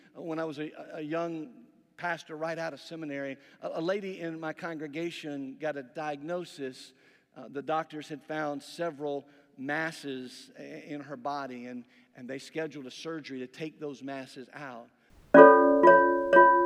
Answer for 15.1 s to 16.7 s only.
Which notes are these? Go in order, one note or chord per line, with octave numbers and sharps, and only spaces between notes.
C#4 F4 A4 C#5 D5
F4 C#5
F4 C#5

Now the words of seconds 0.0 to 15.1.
uh, when I was a, a young pastor right out of seminary. A, a, lady in my congregation got a diagnosis. Uh, the doctors had found several masses in her body, and, and they scheduled a surgery to take those masses out.